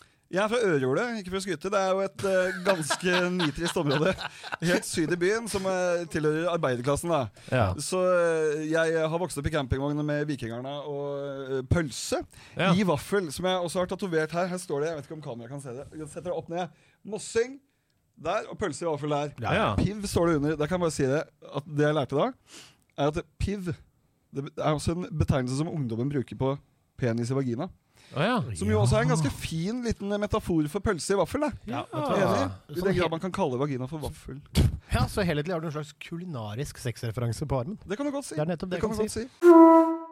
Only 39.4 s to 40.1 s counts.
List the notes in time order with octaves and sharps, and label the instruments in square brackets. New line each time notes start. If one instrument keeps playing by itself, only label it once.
[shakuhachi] F4
E4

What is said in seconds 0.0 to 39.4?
Jeg er fra Ørjordet, ikke for å skryte. Det er jo et uh, ganske nitrist område. Helt syd i byen, som uh, tilhører arbeiderklassen. da Ja. Så uh, jeg har vokst opp i campingvogn med Vikingarna og pølse Ja. i vaffel, som jeg også har tatovert her. Her står det, jeg vet ikke om kameraet kan se det. Jeg setter det opp ned. Mossing der, og pølse i vaffel der. Ja. Piv står det under. Da kan jeg bare si det. At det jeg lærte da, er at piv det er også en betegnelse som ungdommen bruker på penis i vagina. Oh, ja. Som jo også er en ganske fin liten metafor for pølse i vaffel. Da. Ja? Enig? I den grad man kan kalle vagina for vaffel. Ja, Så helhetlig har du en slags kulinarisk sexreferanse på armen. Det kan du godt si. Det er nettopp det kan du godt si.